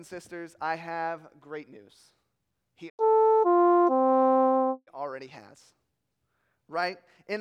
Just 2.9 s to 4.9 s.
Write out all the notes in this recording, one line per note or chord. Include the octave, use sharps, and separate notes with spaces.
A4
F4
C4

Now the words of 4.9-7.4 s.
already has. Right? In